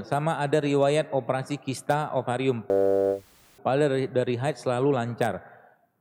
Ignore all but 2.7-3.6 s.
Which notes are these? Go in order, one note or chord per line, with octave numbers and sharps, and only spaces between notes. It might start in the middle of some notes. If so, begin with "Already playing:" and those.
Already playing: G2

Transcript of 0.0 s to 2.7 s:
Sama ada riwayat operasi kista ovarium.